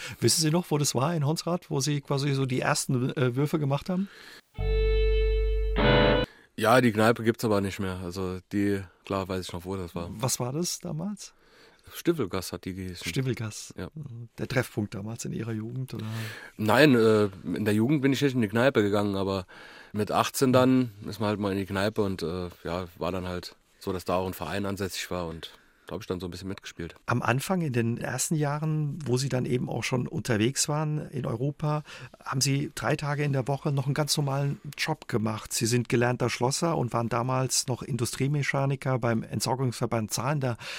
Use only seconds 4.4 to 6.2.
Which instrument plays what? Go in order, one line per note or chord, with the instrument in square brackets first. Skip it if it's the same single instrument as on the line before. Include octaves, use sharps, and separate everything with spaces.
[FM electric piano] G1 [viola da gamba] A4
[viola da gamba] G#2 C3 B4 [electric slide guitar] G#3 A3 D4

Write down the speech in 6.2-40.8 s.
Ja, die Kneipe gibt es aber nicht mehr. Also die, klar weiß ich noch, wo das war. Was war das damals? Stiffelgas hat die gehießen. Stiffelgas. Ja. Der Treffpunkt damals in Ihrer Jugend? Oder? Nein, äh, in der Jugend bin ich nicht in die Kneipe gegangen, aber mit 18 dann ist man halt mal in die Kneipe und äh, ja, war dann halt so, dass da auch ein Verein ansässig war und habe ich dann so ein bisschen mitgespielt. Am Anfang, in den ersten Jahren, wo Sie dann eben auch schon unterwegs waren in Europa, haben Sie drei Tage in der Woche noch einen ganz normalen Job gemacht. Sie sind gelernter Schlosser und waren damals noch Industriemechaniker beim Entsorgungsverband Zahlen der